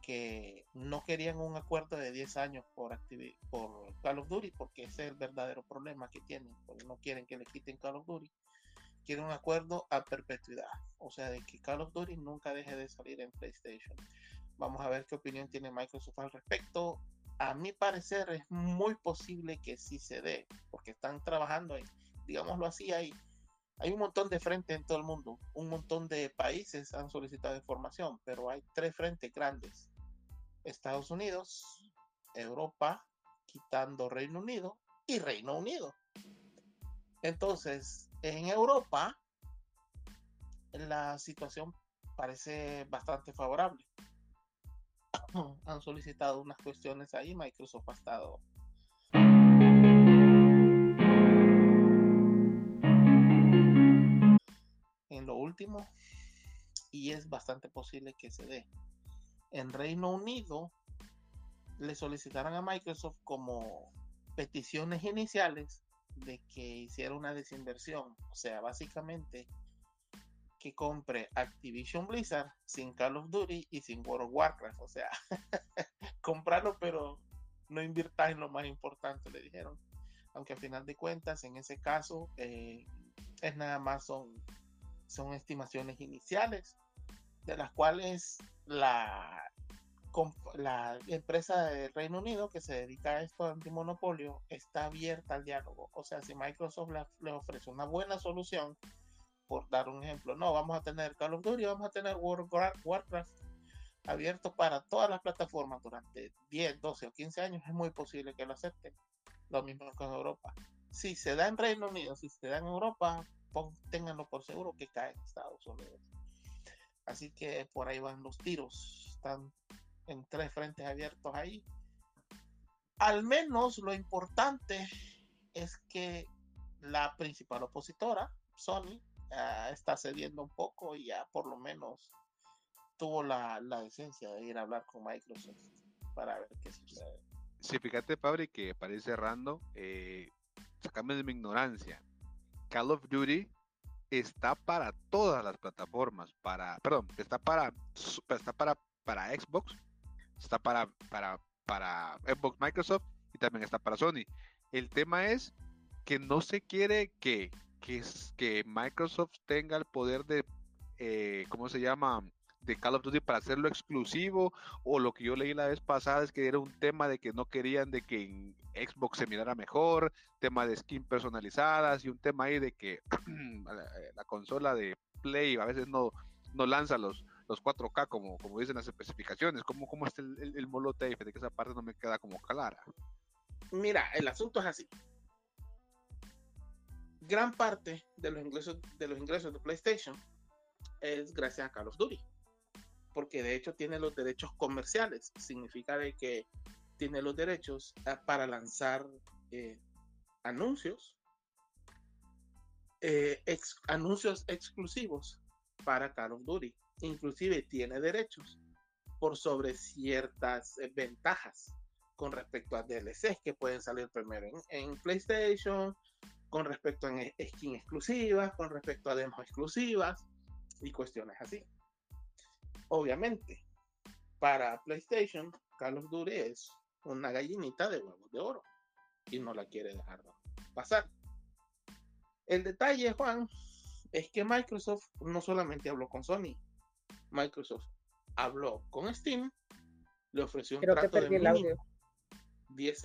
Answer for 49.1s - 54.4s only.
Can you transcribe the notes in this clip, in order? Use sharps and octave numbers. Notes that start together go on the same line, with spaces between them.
C#3 G#3 D#4
G#4
G#4
F4
A#2 F3 G#3
C#3 G#3 D#4
C#4
D#4
F4
C#4
G#3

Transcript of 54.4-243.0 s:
en lo último y es bastante posible que se dé. En Reino Unido le solicitaron a Microsoft como peticiones iniciales de que hiciera una desinversión, o sea, básicamente que compre Activision Blizzard sin Call of Duty y sin World of Warcraft, o sea, comprarlo pero no invirtáis en lo más importante, le dijeron. Aunque a final de cuentas, en ese caso, eh, es nada más son, son estimaciones iniciales, de las cuales la, la empresa del Reino Unido que se dedica a esto antimonopolio está abierta al diálogo. O sea, si Microsoft le, ofrece una buena solución, por dar un ejemplo, no, vamos a tener Call of Duty, vamos a tener Warcraft abierto para todas las plataformas durante 10, 12 o 15 años, es muy posible que lo acepten. Lo mismo con Europa. Si se da en Reino Unido, si se da en Europa, ténganlo por seguro que cae en Estados Unidos. Así que por ahí van los tiros. Están en tres frentes abiertos ahí. Al menos lo importante es que la principal opositora, Sony, está cediendo un poco y ya por lo menos tuvo la, la decencia de ir a hablar con Microsoft para ver qué sucede. Sí, fíjate, Fabri, que parece cerrando, eh, de mi ignorancia. Call of Duty está para todas las plataformas, para, perdón, está para, está para, para Xbox, está para, para, para Xbox Microsoft y también está para Sony. El tema es que no se quiere que, que, que Microsoft tenga el poder de, eh, ¿cómo se llama? de Call of Duty para hacerlo exclusivo o lo que yo leí la vez pasada es que era un tema de que no querían de que en Xbox se mirara mejor, tema de skin personalizadas y un tema ahí de que la, consola de Play a veces no, no lanza los, los 4K como, como dicen las especificaciones, como cómo está el, el, el de que esa parte no me queda como clara. Mira, el asunto es así. Gran parte de los ingresos de los ingresos de PlayStation es gracias a Call of Duty porque de hecho tiene los derechos comerciales. Significa de que tiene los derechos ah, para lanzar eh, anuncios, eh, anuncios exclusivos para Call of Duty. Inclusive tiene derechos por sobre ciertas eh, ventajas con respecto a DLCs que pueden salir primero en, en PlayStation, con respecto a skin exclusivas, con respecto a demos exclusivas y cuestiones así. Obviamente, para PlayStation, Call of Duty es una gallinita de huevos de oro y no la quiere dejar pasar. El detalle, Juan, es que Microsoft no solamente habló con Sony, Microsoft habló con Steam, le ofreció un trato de mínimo 10